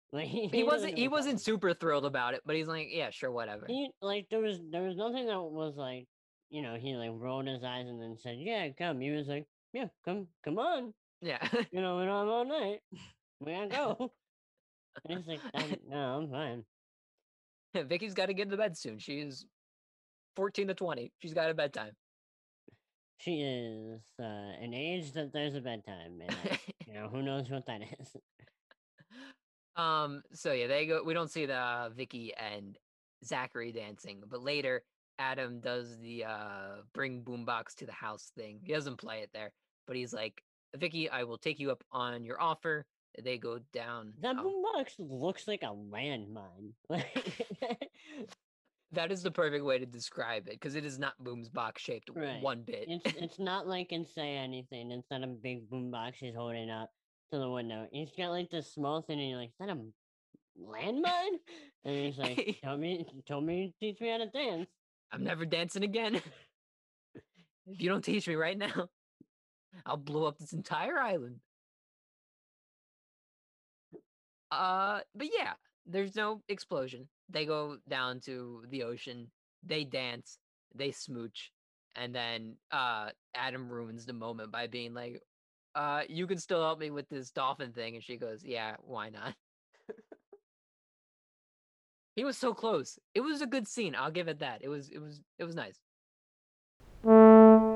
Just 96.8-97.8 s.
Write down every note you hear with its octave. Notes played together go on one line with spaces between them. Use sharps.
A3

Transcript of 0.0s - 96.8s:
Like he doesn't wasn't he wasn't super thrilled about it, but he's like, yeah, sure, whatever. He like there was there was nothing that was like, you know, he like rolled his eyes and then said, yeah, come. He was like, yeah, come, come on, Yeah. you know, we're on all night, we gotta go. and he's like, "Um, no, I'm fine. Vicky's got to get to bed soon. She's 14 to 20. She's got a bedtime. She is uh, an age that there's a bedtime, and you know who knows what that is. um. So yeah, they go. We don't see the uh, Vicky and Zachary dancing, but later Adam does the uh bring boombox to the house thing. He doesn't play it there, but he's like, Vicky, I will take you up on your offer. They go down. That boombox looks like a landmine. That is the perfect way to describe it because it is not Boom's box shaped Right. one bit. it's it's not like in say anything. It's not a big boombox he's holding up to the window. He's got like this small thing, and you're like, is that a landmine? And he's like, tell me, tell me, teach me how to dance. I'm never dancing again. if you don't teach me right now, I'll blow up this entire island. Uh, but yeah, there's no explosion. They go down to the ocean, they dance, they smooch, and then uh Adam ruins the moment by being like, uh, you can still help me with this dolphin thing. And she goes, Yeah, why not? he was so close. It was a good scene. I'll give it that. It was it was it was nice.